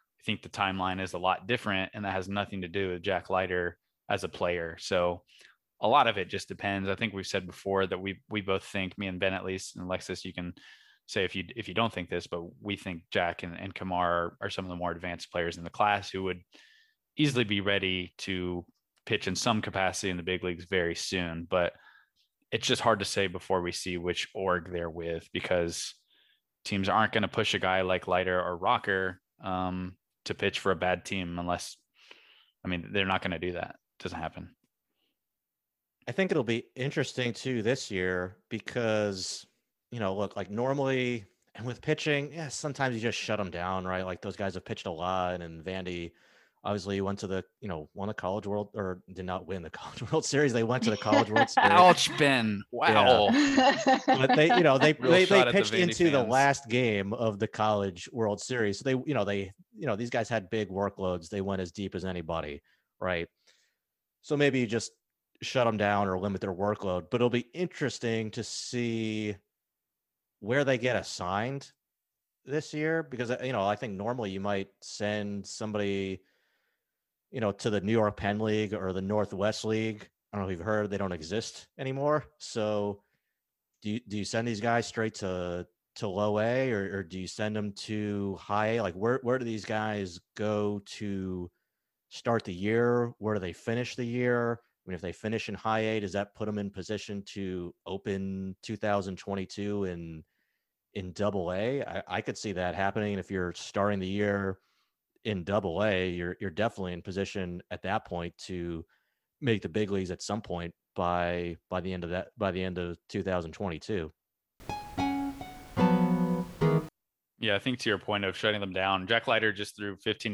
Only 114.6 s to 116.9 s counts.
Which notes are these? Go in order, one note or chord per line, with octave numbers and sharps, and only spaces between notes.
G#5
C#4 F#5 G#5
F#5
F3 F#3 B3 B4 A5
D#3 E3 G#3 B3 G#4 A#4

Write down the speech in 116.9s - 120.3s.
Yeah, I think to your point of shutting them down, Jack Leiter just threw 15